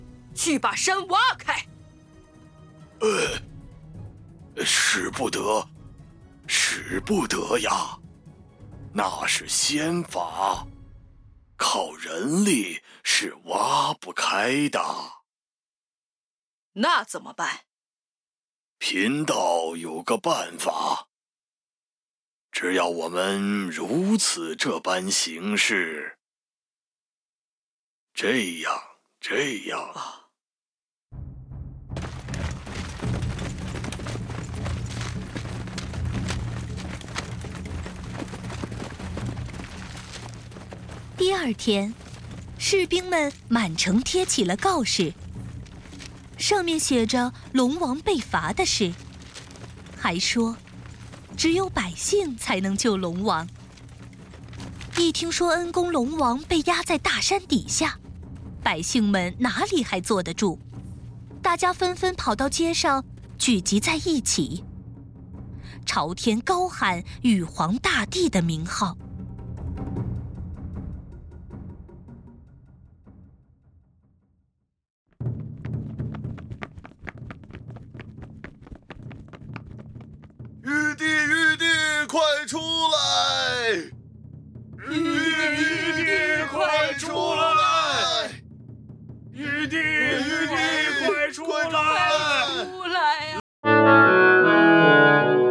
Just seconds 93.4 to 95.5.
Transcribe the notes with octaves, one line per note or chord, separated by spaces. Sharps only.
A2 D4
C#4
B2 F#3
E3 G#3
D3
B2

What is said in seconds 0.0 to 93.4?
去把山挖开。呃，使不得，使不得呀！那是仙法，靠人力是挖不开的。那怎么办？贫道有个办法，只要我们如此这般行事，这样这样啊。第二天，士兵们满城贴起了告示。上面写着龙王被罚的事，还说只有百姓才能救龙王。一听说恩公龙王被压在大山底下，百姓们哪里还坐得住？大家纷纷跑到街上聚集在一起，朝天高喊玉皇大帝的名号。快出来！玉帝，玉帝，快出来！玉帝，玉帝，快出来！出来呀！